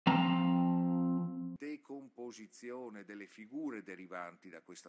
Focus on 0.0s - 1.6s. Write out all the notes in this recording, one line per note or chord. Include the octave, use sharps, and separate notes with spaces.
F3 C4 A#5